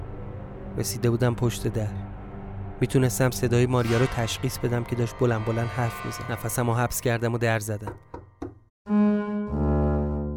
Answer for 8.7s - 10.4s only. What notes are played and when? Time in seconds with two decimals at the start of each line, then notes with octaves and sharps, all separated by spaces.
8.89 G#3
9.50 D2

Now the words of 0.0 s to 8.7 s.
رسیده بودم پشت در. می‌تونستم صدای ماریا رو تشخیص بدم که داشت بلند بلند حرف می‌زد. نفسم رو حبس کردم و در زدم.